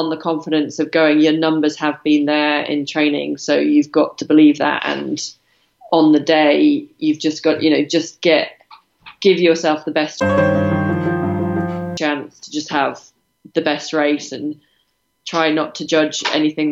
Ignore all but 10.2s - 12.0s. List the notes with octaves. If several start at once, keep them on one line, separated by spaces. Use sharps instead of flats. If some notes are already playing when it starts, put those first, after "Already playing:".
G2 C5
C#5
D#3 C5
G2
D#3
F3
F3
G2
F3
F3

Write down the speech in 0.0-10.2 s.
on the confidence of going your numbers have been there in training so you've got to believe that. And on the day you've just got you know just get give yourself the best